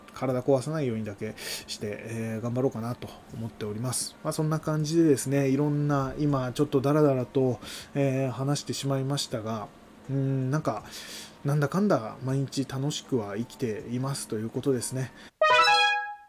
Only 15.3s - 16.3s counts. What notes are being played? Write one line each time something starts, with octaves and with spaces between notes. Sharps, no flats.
D#5
B4
E6
G#5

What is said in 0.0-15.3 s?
体壊さないようにだけして、えー、頑張ろうかなと思っております。まあ、そんな感じでですね、いろんな、今ちょっとダラダラと、えー、話してしまいましたが、うん、なんか、なんだかんだ毎日楽しくは生きていますということですね。